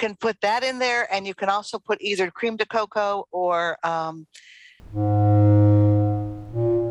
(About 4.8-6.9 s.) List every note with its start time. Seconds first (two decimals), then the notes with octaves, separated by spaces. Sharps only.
4.90 G#2
6.49 A#2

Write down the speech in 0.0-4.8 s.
can put that in there, and you can also put either cream de cocoa or um,